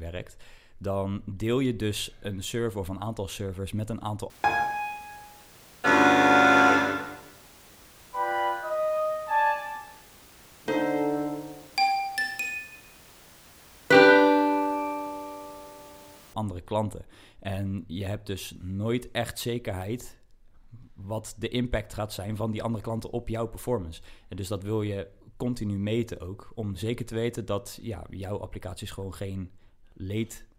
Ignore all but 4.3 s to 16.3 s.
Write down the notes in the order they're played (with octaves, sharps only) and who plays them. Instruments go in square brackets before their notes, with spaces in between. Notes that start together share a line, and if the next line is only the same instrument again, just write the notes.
[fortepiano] G#5
[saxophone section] D2 G2 D3 B3 C#4 F4
[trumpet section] F4 B4 D5 G5 B5
D#5
D5 G#5 A5
[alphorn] D3 [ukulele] D#4 [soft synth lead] A4 [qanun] C5
[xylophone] G5
A6
D#7
[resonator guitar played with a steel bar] D4 G4 B4